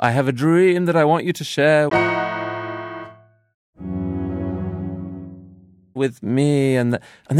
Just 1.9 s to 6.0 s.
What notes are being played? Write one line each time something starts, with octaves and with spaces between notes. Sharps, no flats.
A2 F3 D#5 F#5 A#5 C#7
E2 G2 E3 F#3 C#4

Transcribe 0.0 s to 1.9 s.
I have a dream that I want you to share